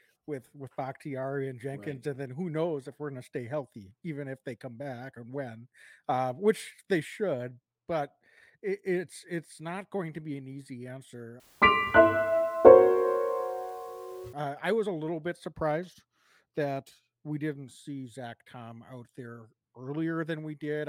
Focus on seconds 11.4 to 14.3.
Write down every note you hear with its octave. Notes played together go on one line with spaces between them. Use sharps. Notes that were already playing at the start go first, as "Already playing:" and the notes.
C6 D6 B6 D7 F7
E5 C6 F#6
F#4 A#4 C5 C#5